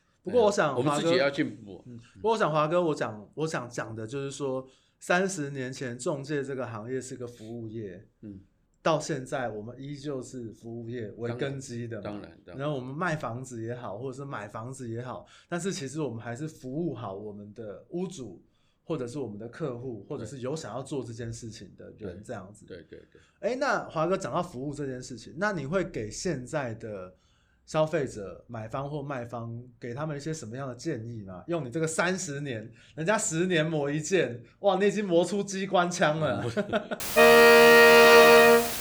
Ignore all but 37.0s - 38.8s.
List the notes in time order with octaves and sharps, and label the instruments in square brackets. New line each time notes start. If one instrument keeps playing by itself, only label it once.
[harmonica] A#3 D#5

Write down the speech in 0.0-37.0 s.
不过我想我们自己也要进步。嗯，不过我想华哥，我讲我想讲的就是说，三十年前中介这个行业是个服务业，嗯，到现在我们依旧是服务业为根基的，当然，当然，然后我们卖房子也好，或者是买房子也好，但是其实我们还是服务好我们的屋主，或者是我们的客户，或者是有想要做这件事情的人，这样子。对对对。哎，那华哥讲到服务这件事情，那你会给现在的？消费者买方或卖方给他们一些什么样的建议呢？用你这个三十年，人家十年磨一剑，哇，你已经磨出机关枪了，不